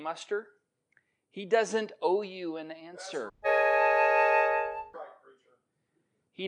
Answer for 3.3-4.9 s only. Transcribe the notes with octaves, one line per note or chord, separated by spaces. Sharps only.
G#4 A#4 C#5 D#5 G#5 A5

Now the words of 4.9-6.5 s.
Right, he